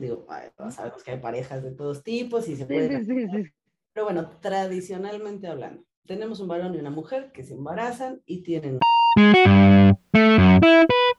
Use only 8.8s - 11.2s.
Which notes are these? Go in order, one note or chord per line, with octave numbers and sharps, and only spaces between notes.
A#5
G#3
F#4
G2
A3
F#2
E4
B4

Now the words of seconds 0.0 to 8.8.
Digo, sabemos que hay parejas de todos tipos y se puede... Pero bueno, tradicionalmente hablando, tenemos un varón y una mujer que se embarazan y tienen